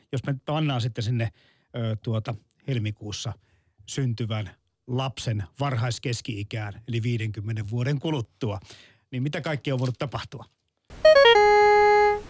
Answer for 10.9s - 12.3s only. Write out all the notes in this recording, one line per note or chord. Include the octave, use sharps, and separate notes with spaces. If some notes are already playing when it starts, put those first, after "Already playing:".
D#5
C#5
A#4
G#4